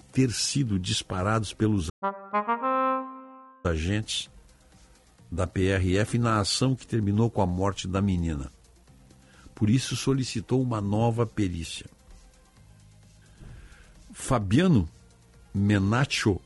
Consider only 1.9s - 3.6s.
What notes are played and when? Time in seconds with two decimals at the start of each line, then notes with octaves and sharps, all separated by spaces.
2.03 G3
2.34 G#3
2.48 A#3
2.62 C4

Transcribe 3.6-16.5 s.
agentes da PRF na ação que terminou com a morte da menina. Por isso solicitou uma nova perícia. Fabiano Menacho